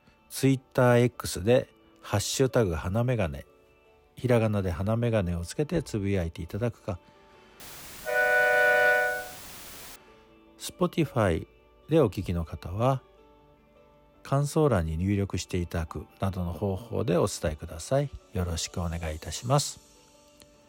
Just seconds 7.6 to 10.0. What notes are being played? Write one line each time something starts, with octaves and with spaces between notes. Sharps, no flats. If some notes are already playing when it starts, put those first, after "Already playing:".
B4 D5 D#5 F#5